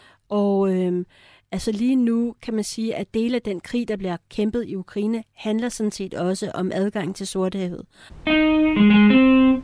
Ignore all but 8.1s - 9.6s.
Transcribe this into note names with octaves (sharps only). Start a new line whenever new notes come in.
D#4
G#3
G#3
C4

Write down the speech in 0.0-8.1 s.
Og øh, Altså lige nu kan man sige, at dele af den krig, der bliver kæmpet i Ukraine, handler sådan set også om adgang til Sortehavet.